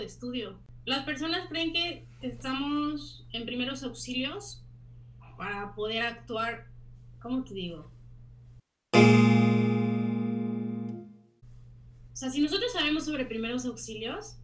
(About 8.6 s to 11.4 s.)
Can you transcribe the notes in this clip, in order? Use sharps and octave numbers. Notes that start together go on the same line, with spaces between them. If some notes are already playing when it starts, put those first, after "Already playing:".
A#2 G#3